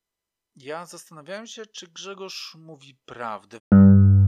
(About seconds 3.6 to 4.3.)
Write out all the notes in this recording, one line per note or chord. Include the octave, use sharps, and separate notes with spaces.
G2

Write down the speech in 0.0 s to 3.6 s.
Ja zastanawiałem się, czy Grzegorz mówi prawdę.